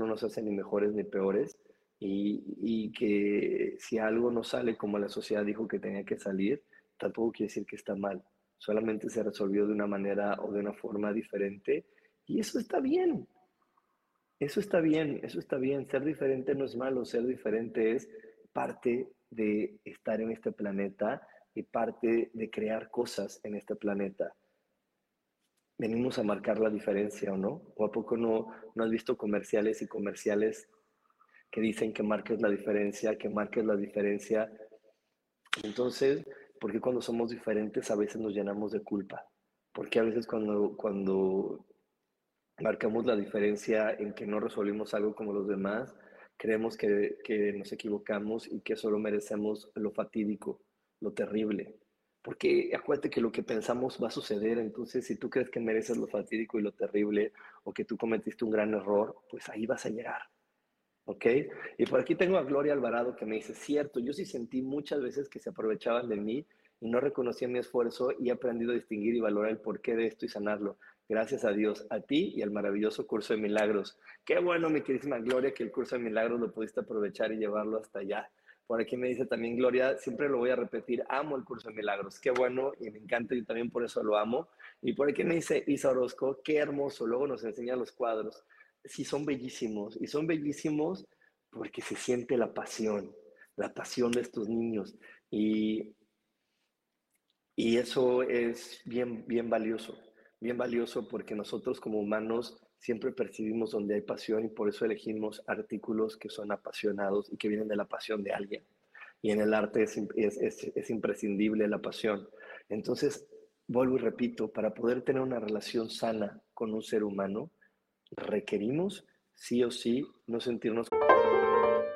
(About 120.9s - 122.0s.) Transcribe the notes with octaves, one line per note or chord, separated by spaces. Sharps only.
A4
D5
C5
A#4
A4
G4
A4
A#4
D5